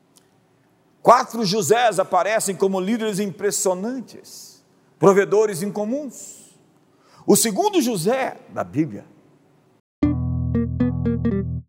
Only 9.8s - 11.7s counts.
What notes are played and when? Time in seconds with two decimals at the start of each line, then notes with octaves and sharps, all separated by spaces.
10.03 E2 B2 D4
10.55 A#3
10.80 E2 B2 B3
11.05 A#3
11.25 A#3
11.31 G3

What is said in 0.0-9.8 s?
Quatro Josés aparecem como líderes impressionantes, provedores incomuns. O segundo José da Bíblia,